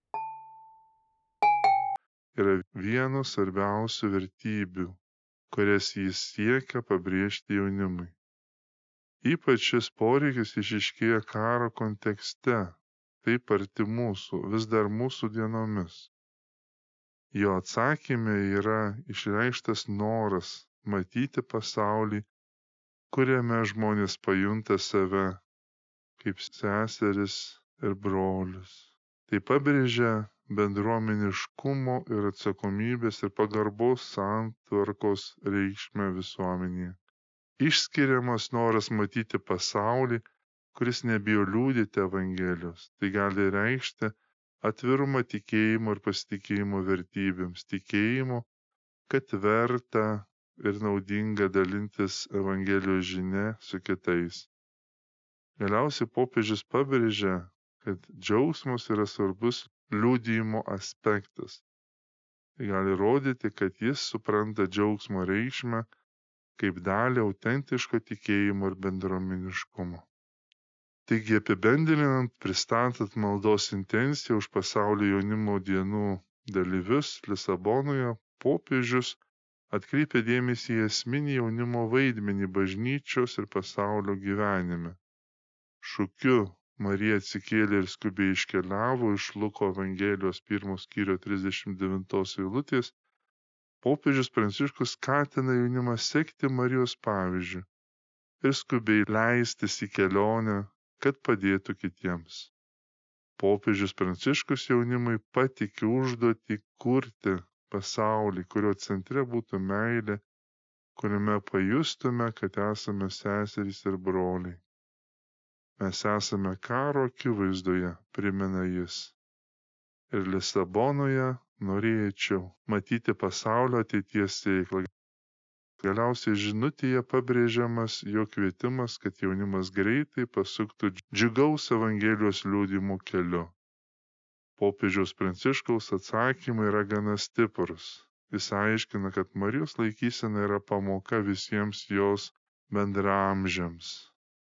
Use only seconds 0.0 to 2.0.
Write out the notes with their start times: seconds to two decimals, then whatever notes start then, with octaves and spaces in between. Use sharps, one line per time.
0.14 A5
1.42 G#5
1.64 G5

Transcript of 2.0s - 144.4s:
yra vienos svarbiausių vertybių, kurias jis siekia pabrėžti jaunimui. Ypač šis poreikis išiškėja karo kontekste, taip arti mūsų, vis dar mūsų dienomis. Jo atsakymė yra išreikštas noras matyti pasaulį, kuriame žmonės pajunta save kaip seseris ir brolius. Tai pabrėžia bendruomeniškumo ir atsakomybės ir pagarbos santvarkos reikšmę visuomenėje. Išskiriamas noras matyti pasaulį, kuris nebijo liūdėti Evangelijos. Tai gali reikšti atvirumą tikėjimo ir pasitikėjimo vertybėms, tikėjimo, kad verta ir naudinga dalintis Evangelijos žinia su kitais. Galiausiai popiežius pabrėžia, kad džiaugsmas yra svarbus liūdėjimo aspektas. Tai gali rodyti, kad jis supranta džiaugsmo reikšmę kaip dalį autentiško tikėjimo ir bendruomeniškumo. Taigi apibendrinant, pristatant maldos intenciją už pasaulio jaunimo dienų dalyvius Lisabonoje, popiežius atkreipia dėmesį į esminį jaunimo vaidmenį bažnyčios ir pasaulio gyvenime šūkiu marija atsikėlė ir skubiai iškeliavo iš luko evangelijos pirmo skyrio trisdešimt devintos eilutės. Popiežius pranciškus skatina jaunimą sekti marijos pavyzdžiu ir skubiai leistis į kelionę kad padėtų kitiems. Popiežius pranciškus jaunimui patikė užduotį kurti pasaulį kurio centre būtų meilė kuriame pajustume kad esame seserys ir broliai Mes esame karo akivaizdoje, primena jis. Ir Lisabonoje norėčiau matyti pasaulio ateities sėklą. Galiausiai žinutėje pabrėžiamas jo kvietimas, kad jaunimas greitai pasuktų džiugaus Evangelijos liūdimų keliu. Popiežiaus Pranciškaus atsakymai yra gana stiprus. Jis aiškina, kad Marijos laikysena yra pamoka visiems jos bendramžiams